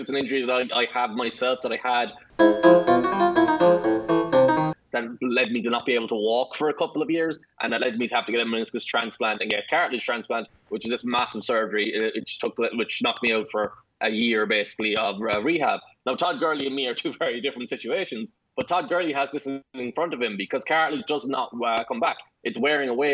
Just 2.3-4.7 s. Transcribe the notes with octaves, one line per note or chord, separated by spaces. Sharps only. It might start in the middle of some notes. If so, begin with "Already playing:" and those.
G#2 E4
F3 G#3 E4
B2 F4
F#4
G3
F4
A#2 E4
D#4
F3 G#3 D4
A2
E3 A3
C3 D4
D#4
D#3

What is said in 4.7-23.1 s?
that led me to not be able to walk for a couple of years, and that led me to have to get a meniscus transplant and get cartilage transplant, which is this massive surgery. It, took, which knocked me out for a year basically of uh, rehab. Now Todd Gurley and me are two very different situations, but Todd Gurley has this in front of him because cartilage does not uh, come back. It's wearing away.